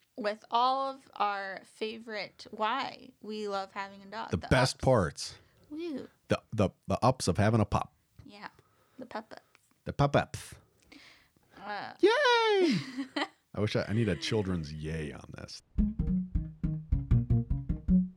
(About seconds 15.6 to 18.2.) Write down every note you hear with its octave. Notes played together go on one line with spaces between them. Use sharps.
G#3
D#3
F#3
D#3
D#3
C#3
A#2
A#2
C#3
D#3
F#3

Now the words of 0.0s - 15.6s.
with all of our favorite why we love having a dog. The, the best ups. parts. Woo. The, the the ups of having a pup. Yeah. The pup ups. The pup ups. Uh, Yay! I wish I, I need a children's yay on this.